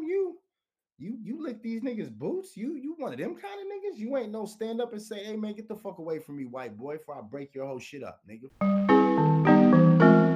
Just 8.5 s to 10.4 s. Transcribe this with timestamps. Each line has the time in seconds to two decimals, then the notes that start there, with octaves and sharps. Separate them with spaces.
8.61 G3
8.89 C4 E4 G#4 B4
9.18 D#3
9.45 G3 B3 D#4 G4
9.73 E3
10.00 G#3 C4 F4 A#4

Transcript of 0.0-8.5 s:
You you you lick these niggas boots. You you one of them kind of niggas. You ain't no stand up and say, hey man, get the fuck away from me, white boy, before I break your whole shit up, nigga.